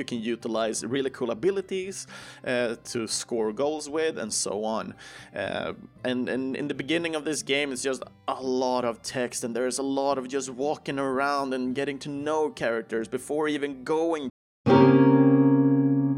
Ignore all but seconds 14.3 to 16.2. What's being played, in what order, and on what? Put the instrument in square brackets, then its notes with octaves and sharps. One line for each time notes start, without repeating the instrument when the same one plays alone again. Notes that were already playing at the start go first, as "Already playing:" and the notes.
[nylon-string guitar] C#3 A#3 C4 C#4 G4 A#4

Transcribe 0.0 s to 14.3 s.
You can utilize really cool abilities uh, to score goals with, and so on. and and in the beginning of this game, it's just a lot of text, and there's a lot of just walking around and getting to know characters before even going